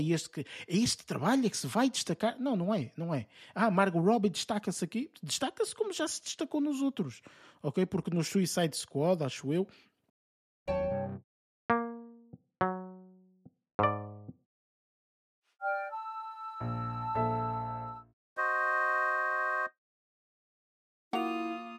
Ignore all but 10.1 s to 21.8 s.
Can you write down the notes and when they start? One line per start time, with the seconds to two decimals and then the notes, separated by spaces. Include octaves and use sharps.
10.68 F1 D#2 F#3 C#5 G5 A5
10.90 G2 C3 G3
11.70 A#3
12.61 F#3
13.79 G#2 D5
15.62 D5 G5 F6
15.90 A5 E6
16.60 A#1
17.15 A#1 A4 E5
18.37 F#4 C5 D#5
21.13 F#3 A#3 E4 F4 A#4 F#5 D#6 F7